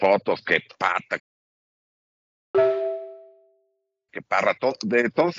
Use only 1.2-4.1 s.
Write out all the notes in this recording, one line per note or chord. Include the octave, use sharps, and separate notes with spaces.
G4 E5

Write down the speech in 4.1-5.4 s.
que parra, de todos